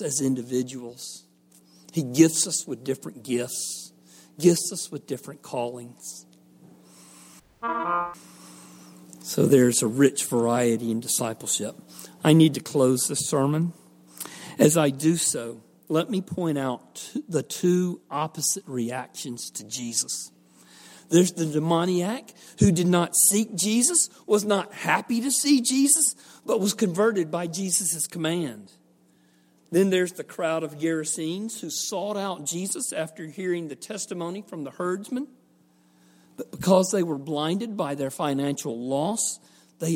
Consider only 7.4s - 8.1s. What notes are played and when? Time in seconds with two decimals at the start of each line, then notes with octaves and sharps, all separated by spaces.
7.63 A#3
7.68 E4
7.74 A#3
7.79 E4
7.84 F3